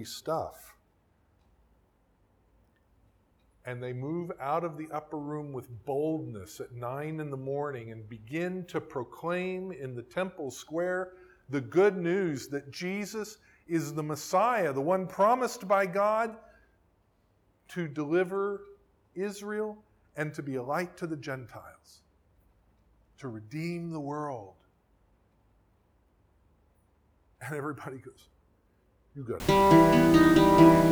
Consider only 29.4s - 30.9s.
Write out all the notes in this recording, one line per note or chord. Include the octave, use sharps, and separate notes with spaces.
G3
E3
B3
D#4
G3
E3